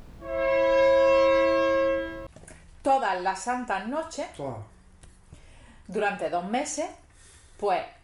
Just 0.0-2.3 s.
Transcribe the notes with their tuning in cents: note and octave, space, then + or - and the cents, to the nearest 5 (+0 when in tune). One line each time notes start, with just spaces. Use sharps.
E4 +0 C#5 -45